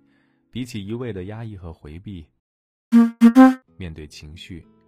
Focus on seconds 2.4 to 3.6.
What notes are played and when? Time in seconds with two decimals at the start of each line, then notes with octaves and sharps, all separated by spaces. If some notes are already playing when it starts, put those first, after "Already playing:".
2.92 A#3
3.21 A#3
3.36 C4